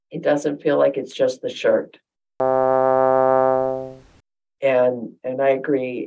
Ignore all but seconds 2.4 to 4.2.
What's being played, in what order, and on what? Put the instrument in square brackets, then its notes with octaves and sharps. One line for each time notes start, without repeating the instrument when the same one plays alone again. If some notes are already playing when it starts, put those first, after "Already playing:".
Already playing: [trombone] C3